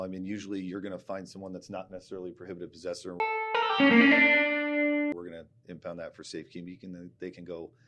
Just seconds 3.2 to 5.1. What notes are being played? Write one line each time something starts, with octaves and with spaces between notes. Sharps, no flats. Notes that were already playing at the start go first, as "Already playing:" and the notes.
Already playing: A4
A#4
A4
G4
C#4
A#3
C#4
D4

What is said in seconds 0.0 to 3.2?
I mean, usually you're going to find someone that's not necessarily a prohibited possessor, and